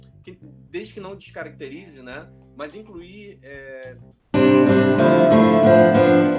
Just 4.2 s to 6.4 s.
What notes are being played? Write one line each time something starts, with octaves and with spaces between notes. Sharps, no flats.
C3 G3 D4
C3 G3 D4
D3 F3 A3 E4
D3 F3 A3 E4
F3 B3 D4
F3 B3 D4